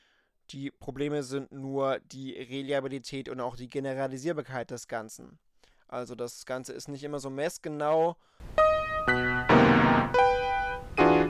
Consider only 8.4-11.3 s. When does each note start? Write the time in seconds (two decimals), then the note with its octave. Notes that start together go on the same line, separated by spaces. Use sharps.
8.58 D#5 D#6
9.07 B2 F#6 B6
9.49 C#2 F#2 C3 D#3 A#3 B3
10.14 B4 G5
10.97 E3 D4 F4 F#4 G#4 D#7